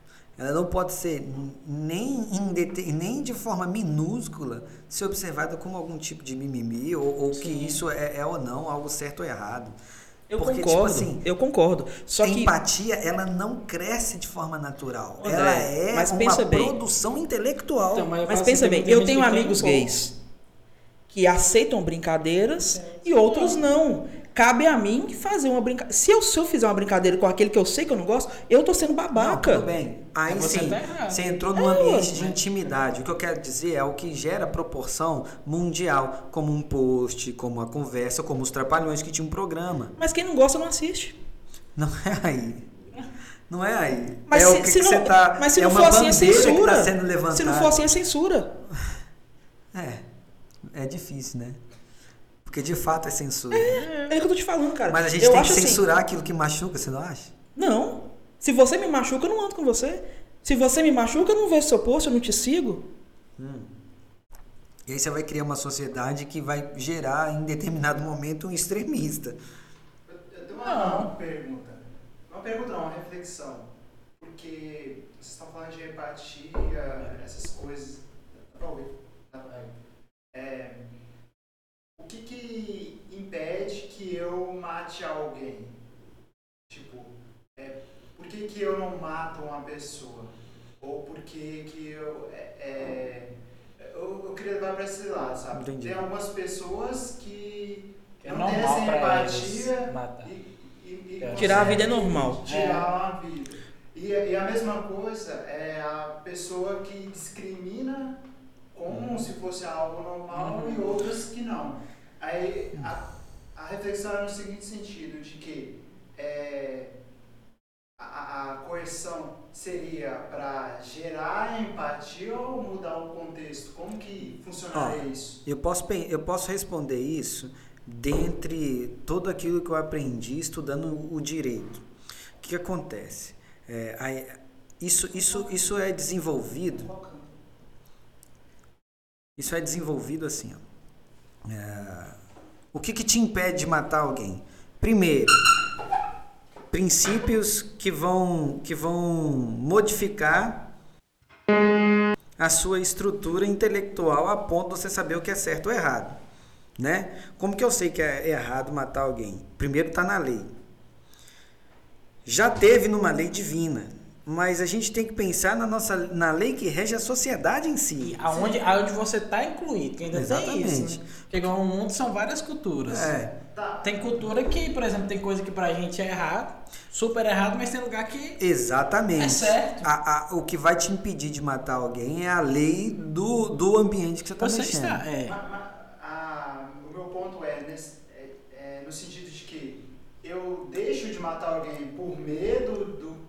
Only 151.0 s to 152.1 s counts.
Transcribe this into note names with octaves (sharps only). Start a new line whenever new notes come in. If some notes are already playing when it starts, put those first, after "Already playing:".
G#3